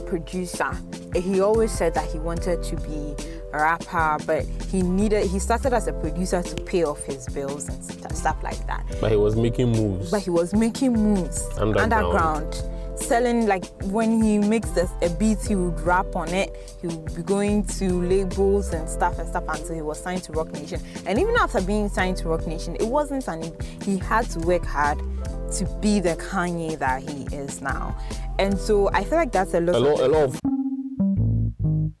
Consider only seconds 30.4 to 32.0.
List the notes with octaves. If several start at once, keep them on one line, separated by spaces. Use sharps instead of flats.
C4 C#4
G3
A1 A2 A#3
G#1 D#3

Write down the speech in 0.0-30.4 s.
producer. He always said that he wanted to be a rapper, but he needed he started as a producer to pay off his bills and st- stuff like that. But he was making moves. But he was making moves Underground. underground, selling like when he makes a, a beat, he would rap on it. He would be going to labels and stuff and stuff until he was signed to Roc Nation. And even after being signed to Roc Nation, it wasn't an he had to work hard to be the Kanye that he is now. And so I feel like that's a lot. a of lot, a lot of